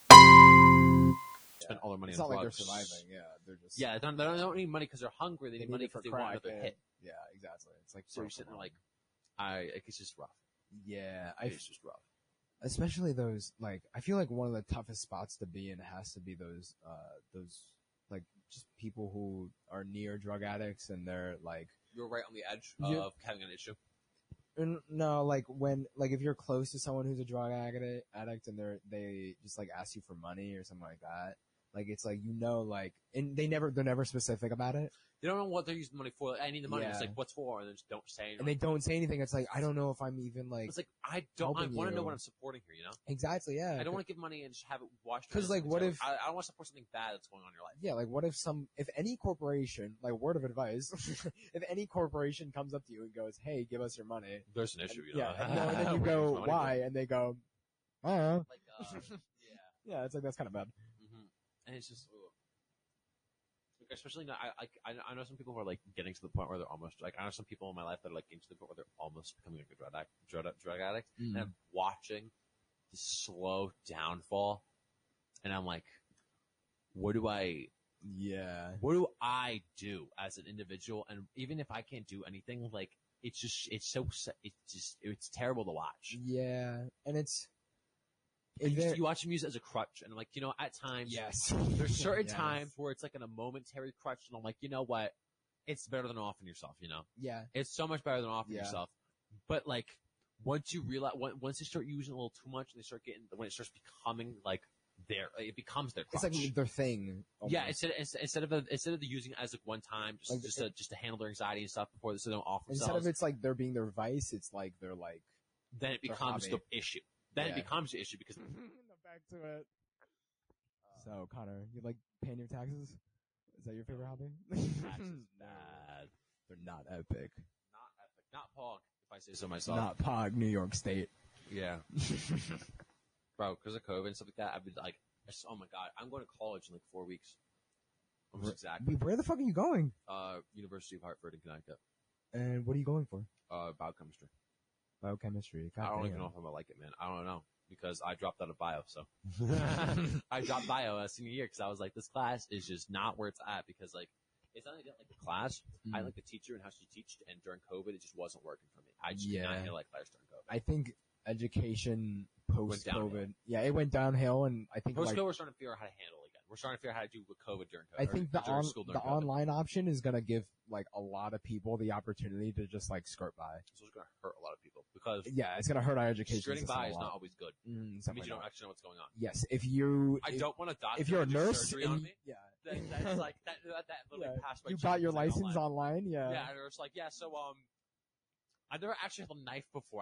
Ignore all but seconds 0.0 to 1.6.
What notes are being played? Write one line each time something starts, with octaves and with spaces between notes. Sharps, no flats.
F2 C3 B5 C6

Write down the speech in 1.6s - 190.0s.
spend all their money it's on not drugs. like they're surviving. Yeah, they're just Yeah, they don't, they don't need money because they're hungry. They, They need money for because they want another yeah. hit. Yeah, exactly. It's like So you're sitting there like, I it's just rough. yeah, I It's just rough. Especially those like I feel like one of the toughest spots to be in has to be those uh those like just people who are near drug addicts and they're like You're right on the edge of having an issue. No, like when, like if you're close to someone who's a drug addict, addict and they're, they just like ask you for money or something like that. Like it's like, you know, like, and they never, they're never specific about it. They don't know what they're using the money for. I need the money. It's like, what's for? And they just don't say anything. And they don't say anything. It's like, I don't know if I'm even like, it's like, I don't, I want to know what I'm supporting here, you know? exactly, yeah. I don't want to give money and just have it washed. Because like, what if- I, I don't want to support something bad that's going on in your life. Yeah, like what if some, if any corporation, like word of advice, if any corporation comes up to you and goes, hey, give us your money. There's an issue, you know? Yeah, and, no, and then you go, money why? And they go, know. Like, uh, yeah. Yeah, it's like, that's kind of bad. And it's just, ugh. Like, especially now, I, I, I know some people who are like getting to the point where they're almost like I know some people in my life that are like getting to the point where they're almost becoming like a drug addict, drug, drug addict, Mm. and I'm watching the slow downfall, and I'm like, what do I, Yeah. what do I do as an individual? And even if I can't do anything, like it's just, it's so, it's just, it's terrible to watch. Yeah. And it's, You, is there, you watch them use it as a crutch, and I'm like, you know, at times, yes. There's certain Yes. times where it's like in a momentary crutch, and I'm like, you know what? It's better than offing yourself. You know, Yeah. it's so much better than offing Yeah. yourself. But like, once you realize, once they start using a little too much, and they start getting when it starts becoming like their, it becomes their It's like their thing. almost. yeah, instead instead instead of instead of the using it as like one time, just Like, just it- to just to handle their anxiety and stuff before so they don't off Instead themselves, of it's like they're being their vice, it's like they're like. then it becomes the issue. Then Yeah. it becomes the issue because Back to it. So Connor, you like paying your taxes? Is that your favorite hobby? taxes No. bad, They're not epic. not epic, not pog. If I say so myself, Not Pog, New York State. Yeah. Bro, because of COVID and stuff like that, I've been like, I just- oh my god, I'm going to college in like four weeks. Almost exactly. Where the fuck are you going? Uh, University of Hartford in Connecticut. And what are you going for? Uh, biochemistry. Biochemistry. God I don't damn. even know if I'm gonna like it, man. I don't know. Because I dropped out of bio, so. I dropped bio a senior year because I was like, this class is just not where it's at because like, it's not that I didn't like the class. I Mm. didn't like the teacher and how she teached and during COVID, it just wasn't working for me. I just Yeah. did not feel like class during COVID. I think education post. COVID. Yeah, it went downhill, and I think Post like COVID, we're starting to figure out how to handle. We're starting to figure out how to do with COVID during COVID. I think the on, the COVID. online option is gonna give like a lot of people the opportunity to just like skirt by. So it's going to hurt a lot of people because Yeah, it's gonna hurt our education. skirting by is not always good. Mm, It means you don't actually know what's going on. Yes, if you I if, don't want a doctor. if you're a nurse and on me. yeah, That, that's like that. That, that literally yeah. passed my you got your license online. Yeah, Yeah, and it was like, yeah, so um, I never actually held a knife before.